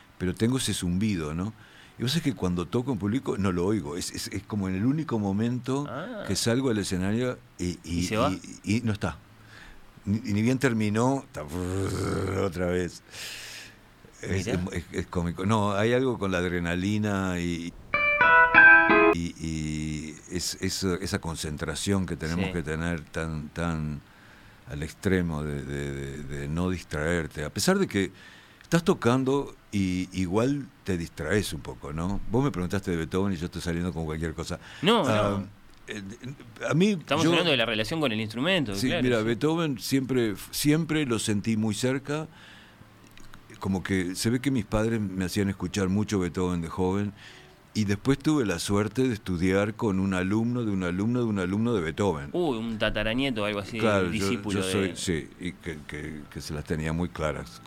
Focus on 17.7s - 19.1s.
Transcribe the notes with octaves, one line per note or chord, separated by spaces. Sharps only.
D5
B4 E5
E4 G#5 G6
E4 F4 G#4 E5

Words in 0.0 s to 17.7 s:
pero tengo ese zumbido, ¿no? Y vos sabés que cuando toco en público no lo oigo, es, es- es como en el único momento Ah. que salgo al escenario y, ¿Y se va? y- y no está. Ni, ni bien terminó, está otra vez. Es, Mirá. es- es cómico. No, hay algo con la adrenalina y,